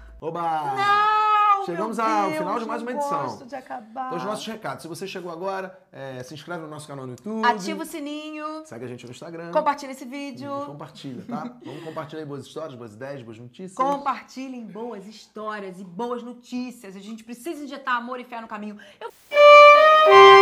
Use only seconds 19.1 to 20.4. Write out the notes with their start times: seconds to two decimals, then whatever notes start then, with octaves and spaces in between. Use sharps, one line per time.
19.34 D5
19.78 D#5
20.09 G4 C6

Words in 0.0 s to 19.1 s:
Oba! Não! Chegamos ao final de mais uma edição. Gosto de acabar. Então, os nossos recados. Se você chegou agora, é, se inscreve no nosso canal no YouTube. Ativa o sininho. Segue a gente no Instagram. Compartilha esse vídeo. compartilha, tá? Vamos compartilhar boas histórias, boas ideias, boas notícias. Compartilhem boas histórias e boas notícias. A gente precisa injetar amor e fé no caminho. Eu